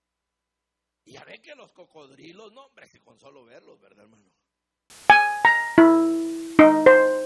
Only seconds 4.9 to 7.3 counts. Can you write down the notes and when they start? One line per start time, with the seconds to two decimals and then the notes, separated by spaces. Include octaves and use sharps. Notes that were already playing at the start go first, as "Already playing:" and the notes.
5.10 G#5
5.45 A#5
5.78 E4
6.59 D#4
6.86 C5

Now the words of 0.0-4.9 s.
Y a ver que los cocodrilos, no hombre, que con solo verlos, ¿verdad, hermano?